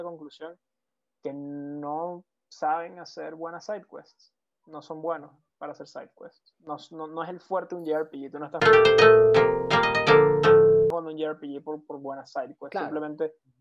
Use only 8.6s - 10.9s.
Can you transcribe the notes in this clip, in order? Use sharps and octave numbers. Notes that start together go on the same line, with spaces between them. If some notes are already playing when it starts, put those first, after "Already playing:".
A#2 A3 F4
G4
C5
A#2 A3 D#5
C3 F3 A#3
A#2 G3 A#3 F5
D#5
D#5
D3 F3 A#3 D5
A2 F3 A3